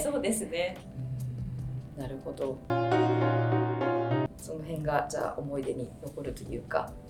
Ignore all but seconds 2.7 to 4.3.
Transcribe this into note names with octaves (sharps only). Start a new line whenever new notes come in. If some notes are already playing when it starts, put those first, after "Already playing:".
Already playing: A#2 C#4 F4
D#4 F#4
C#4 F4
D#4 F#4
A#2 C#4 F4
C3 D#4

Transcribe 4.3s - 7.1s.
その辺がじゃあ思い出に残るというか